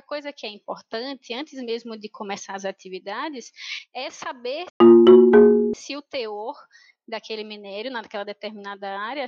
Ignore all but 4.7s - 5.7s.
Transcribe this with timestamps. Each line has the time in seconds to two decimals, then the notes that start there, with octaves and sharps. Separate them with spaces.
4.80 A#3 F4
5.07 A#3 F#4
5.33 A#3 G#4